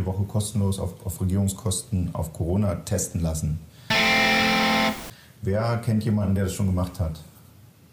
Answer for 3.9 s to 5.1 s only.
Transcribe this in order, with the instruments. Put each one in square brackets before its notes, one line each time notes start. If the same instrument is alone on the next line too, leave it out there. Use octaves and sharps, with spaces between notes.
[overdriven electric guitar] A3 C4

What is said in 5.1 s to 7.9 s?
Wer kennt jemanden, der das schon gemacht hat?